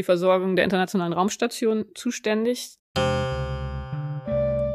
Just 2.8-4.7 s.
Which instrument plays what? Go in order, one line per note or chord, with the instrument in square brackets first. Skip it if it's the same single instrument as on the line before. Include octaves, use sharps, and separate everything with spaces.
[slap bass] E2 G#3 D4 [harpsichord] C3
[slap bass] C#2
D3
[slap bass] C2 A3 [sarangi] D5